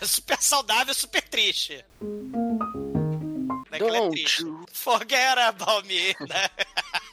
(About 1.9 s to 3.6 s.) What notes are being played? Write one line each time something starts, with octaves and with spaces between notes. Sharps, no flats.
G#3
C3
A#3
A3
D#6
C#2
D#3
D#4
C3
C6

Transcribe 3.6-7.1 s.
Né? Que é Don't triste. you- Forget about me, né?